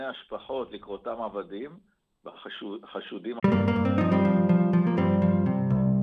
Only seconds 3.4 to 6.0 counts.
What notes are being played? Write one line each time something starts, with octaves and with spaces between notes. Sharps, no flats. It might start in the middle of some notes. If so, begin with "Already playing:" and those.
G3
G2 A#3
A#3
G2
C4
F3 D#4
G3 C4
F3
F3
F3
A#3
G2 G3 C4
F3
C3
C2